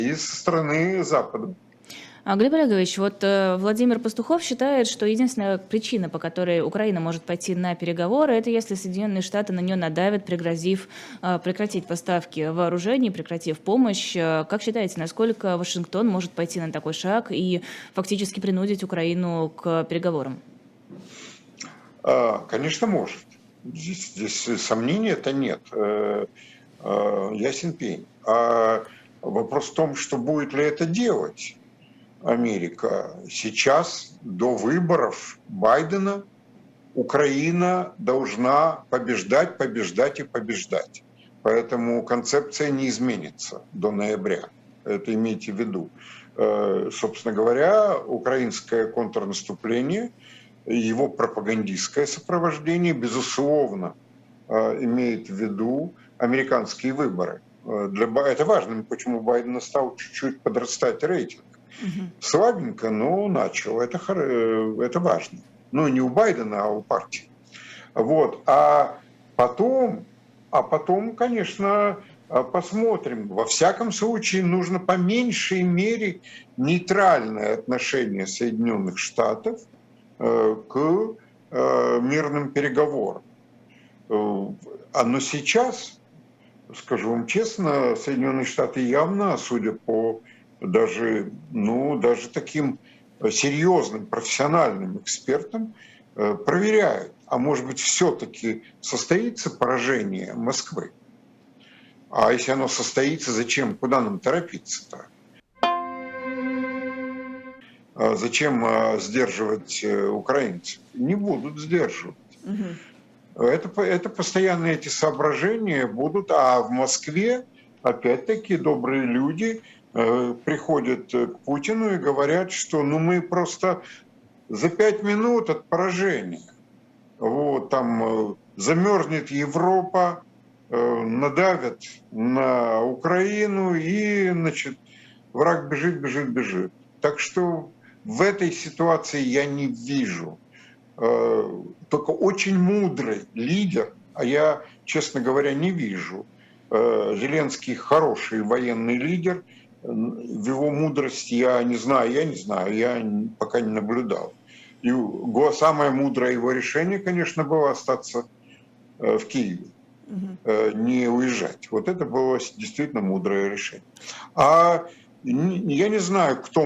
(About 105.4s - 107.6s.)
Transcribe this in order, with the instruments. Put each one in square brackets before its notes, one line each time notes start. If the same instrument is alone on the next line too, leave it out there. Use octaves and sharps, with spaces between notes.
[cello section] C4 C5 [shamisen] F4